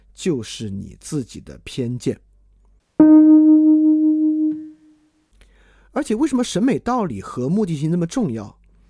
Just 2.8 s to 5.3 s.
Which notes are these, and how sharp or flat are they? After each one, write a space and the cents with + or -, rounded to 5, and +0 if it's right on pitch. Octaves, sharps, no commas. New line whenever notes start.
D#4 -10